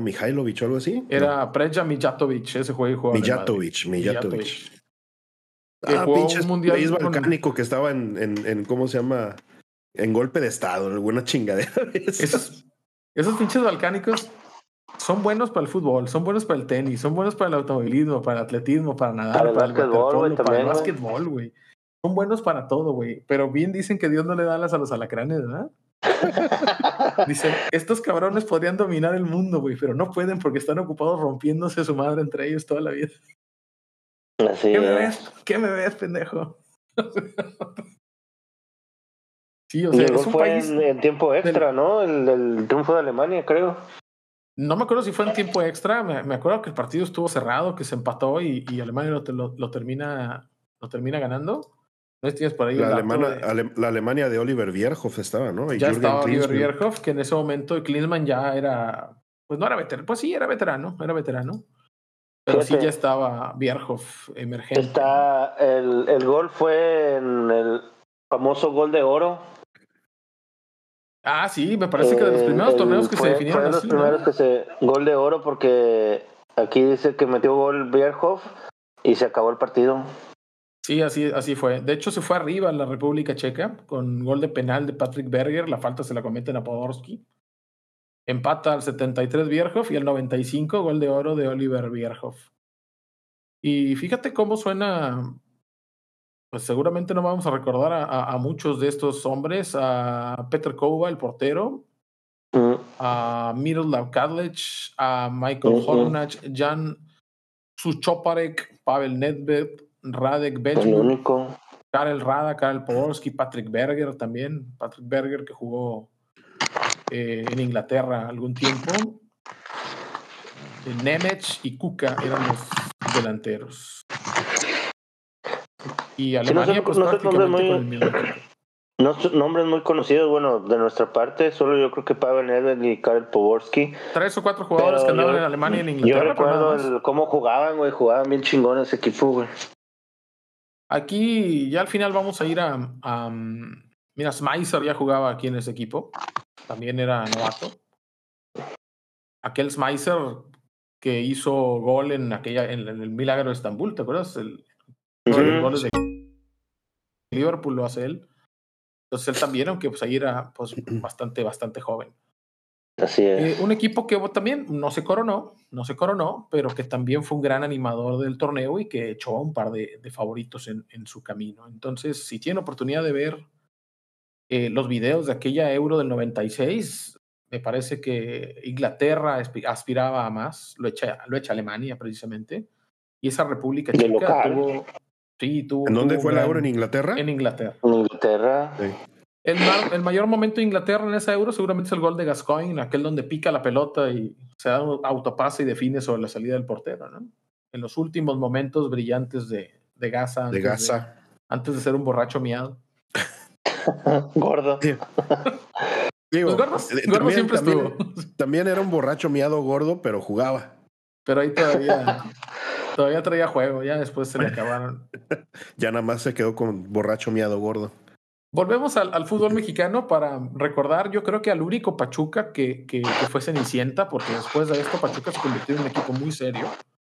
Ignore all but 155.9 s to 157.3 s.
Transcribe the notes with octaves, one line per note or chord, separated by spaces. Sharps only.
A1 C#4 A#4 D#7